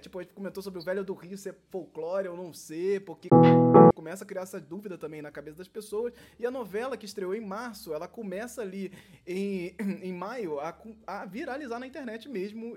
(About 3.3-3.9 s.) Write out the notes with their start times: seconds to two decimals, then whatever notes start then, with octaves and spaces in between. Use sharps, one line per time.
3.32 B2 E3
3.74 E3 F#3 A3